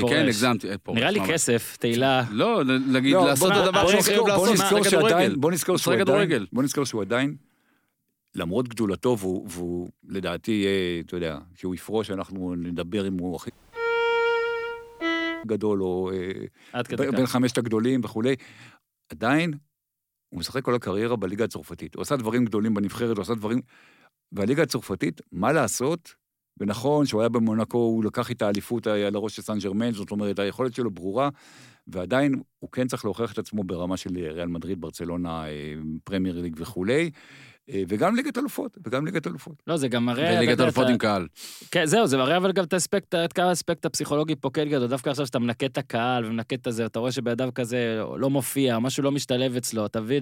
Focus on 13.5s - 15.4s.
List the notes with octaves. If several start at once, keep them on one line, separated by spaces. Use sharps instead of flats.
A#4
E4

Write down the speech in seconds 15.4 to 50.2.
גדול, או אה, ב-. בין חמשת הגדולים וכולי, עדיין, הוא משחק כל הקריירה בליגה הצרפתית. הוא עשה דברים גדולים בנבחרת, הוא עשה דברים... והליגה הצרפתית, מה לעשות? ונכון שהוא היה במונקו, הוא לקח איתה אליפות על הראש של סן ג'רמן, זאת אומרת, היכולת שלו ברורה, ועדיין הוא כן צריך להוכיח את עצמו ברמה של ריאל מדריד, ברצלונה, אה, פרמייר ליג וכולי, אה, וגם ליגת אלופות, וגם ליגת אלופות. לא, זה גם מראה... וליגת אלופות אתה- עם קהל. כן, זהו, זה מראה אבל גם את האספקט, את כמה האספקט הפסיכולוגי פה כן גדול, דווקא עכשיו שאתה מנקה את הקהל ומנקה את הזה, אתה רואה שבן כזה לא מופיע, משהו לא משתלב אצלו, אתה מבין?